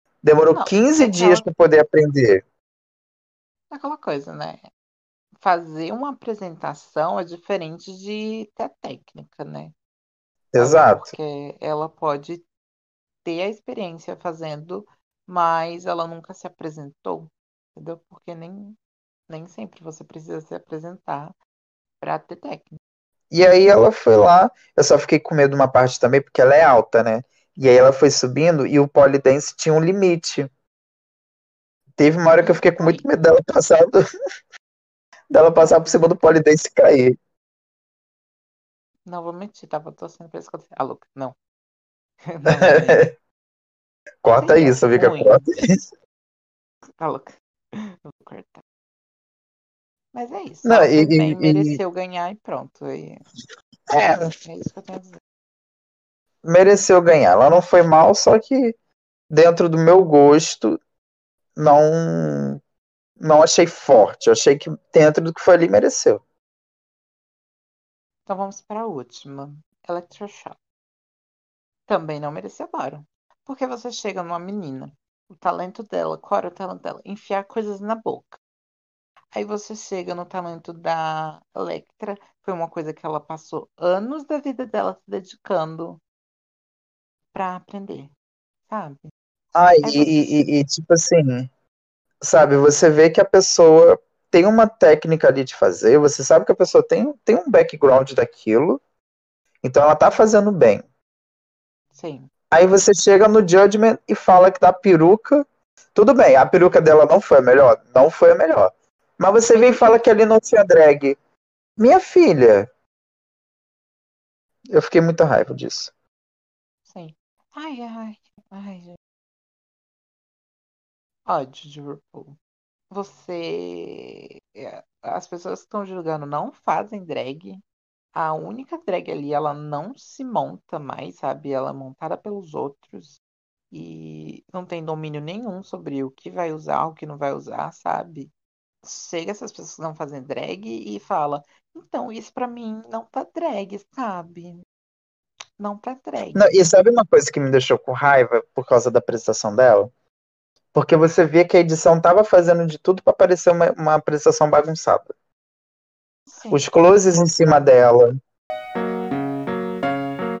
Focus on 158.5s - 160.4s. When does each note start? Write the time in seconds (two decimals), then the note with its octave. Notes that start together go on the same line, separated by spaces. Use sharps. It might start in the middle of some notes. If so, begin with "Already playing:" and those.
Already playing: D#5 F#5
158.75 F#3 A#3
159.11 C#3
159.47 F#3 A#3
159.83 C#3 C#5 F5
160.19 F#3 A#3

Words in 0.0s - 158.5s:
demorou Não, 15 é dias aquela, para poder aprender. é aquela coisa, né? Fazer uma apresentação é diferente de ter técnica, né? Exato. Porque ela pode ter a experiência fazendo, mas ela nunca se apresentou, entendeu? Porque nem, nem sempre você precisa se apresentar para ter técnica. E aí ela foi lá, eu só fiquei com medo de uma parte também, porque ela é alta, né? E aí ela foi subindo e o polidense tinha um limite. Teve uma hora que eu fiquei com muito medo dela passar, do- dela passar por cima do polidense e cair. Não vou mentir, tava torcendo pra isso acontecer. Ah, Luca, não. Não, amiga. Corta Seria isso, Vika, ruim. corta isso. Luca. Eu vou cortar. Mas é isso. Não, e, bem, e- e- mereceu ganhar e pronto. E é, é isso que eu tenho a dizer. mereceu ganhar. Ela não foi mal, só que dentro do meu gosto, não não achei forte. Eu achei que dentro do que foi ali mereceu. Então vamos para a última. Electroshock. Também não merecia Baron. Porque você chega numa menina, o talento dela, qual era o talento dela? Enfiar coisas na boca. Aí você chega no talento da Electra, foi uma coisa que ela passou anos da vida dela se dedicando pra aprender, sabe? Ah, e, Aí você e- e- e, tipo assim, sabe, você vê que a pessoa tem uma técnica ali de fazer, você sabe que a pessoa tem, tem um background daquilo, então ela tá fazendo bem. sim, Aí você chega no Judgment e fala que da peruca. Tudo bem, a peruca dela não foi a melhor? Não foi a melhor. Mas você vem e fala que ali não tinha drag. Minha filha. Eu fiquei muita raiva disso. Sim. Ai, ai, ai, gente. Ódio de. Você. é, As pessoas que estão julgando não fazem drag. A única drag ali, ela não se monta mais, sabe? Ela é montada pelos outros. E não tem domínio nenhum sobre o que vai usar, o que não vai usar, sabe? Chega essas pessoas que não fazem drag e fala: Então, isso pra mim não tá drag, sabe? Não tá drag. Não, e sabe uma coisa que me deixou com raiva por causa da apresentação dela? Porque você vê que a edição tava fazendo de tudo pra parecer uma, uma apresentação bagunçada. Sim. Os closes em cima dela.